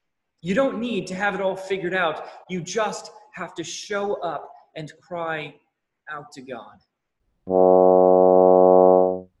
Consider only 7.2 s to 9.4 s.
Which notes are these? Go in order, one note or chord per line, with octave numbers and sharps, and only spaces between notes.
F#2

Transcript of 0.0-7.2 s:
You don't need to have it all figured out. You just have to show up and cry out to God,